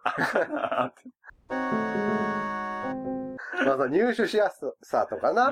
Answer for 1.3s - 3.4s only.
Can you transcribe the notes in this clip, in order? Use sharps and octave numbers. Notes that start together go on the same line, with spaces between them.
C4 D#4 F#4 C#5 F#5
A3
G#3
A3
G#3
C4
C4